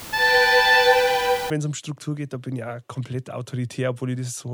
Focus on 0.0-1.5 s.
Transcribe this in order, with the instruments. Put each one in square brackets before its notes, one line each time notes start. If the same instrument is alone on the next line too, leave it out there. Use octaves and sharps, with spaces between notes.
[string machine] B4 G5 [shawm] A5